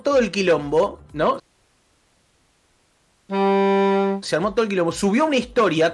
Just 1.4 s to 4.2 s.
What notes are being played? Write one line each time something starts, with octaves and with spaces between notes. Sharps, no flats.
G3